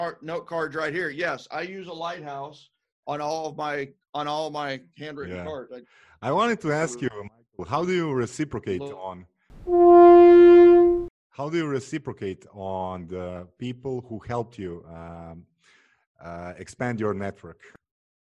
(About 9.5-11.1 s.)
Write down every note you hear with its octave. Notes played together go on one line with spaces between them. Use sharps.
F4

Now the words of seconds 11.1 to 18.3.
how do you reciprocate on the people who helped you um, uh, expand your network?